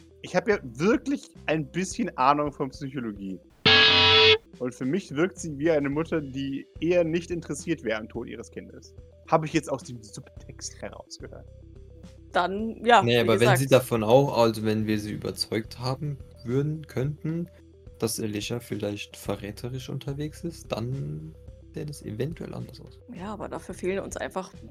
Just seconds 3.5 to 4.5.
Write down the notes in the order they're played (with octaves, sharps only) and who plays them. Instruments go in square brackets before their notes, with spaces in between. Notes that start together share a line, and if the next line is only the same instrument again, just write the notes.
[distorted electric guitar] A4 G5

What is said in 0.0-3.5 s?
ich habe ja wirklich ein bisschen Ahnung von Psychologie.